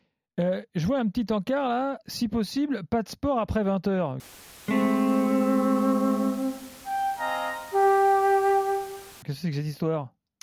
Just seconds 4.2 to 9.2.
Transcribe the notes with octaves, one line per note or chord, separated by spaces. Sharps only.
G#3 A3 C4
G5
C4 D#5 F5 G#5 A#5
G4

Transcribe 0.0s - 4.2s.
Euh, Je vois un petit encart là. Si possible, pas de sport après 20 heures.